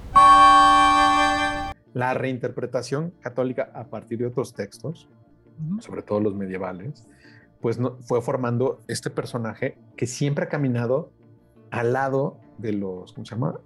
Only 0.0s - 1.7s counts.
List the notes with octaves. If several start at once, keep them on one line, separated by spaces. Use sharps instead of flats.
D4 G5 C#6